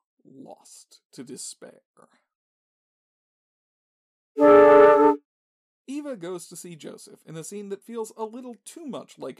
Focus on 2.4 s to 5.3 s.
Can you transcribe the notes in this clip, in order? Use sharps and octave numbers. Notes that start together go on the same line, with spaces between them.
D4 G#4 A4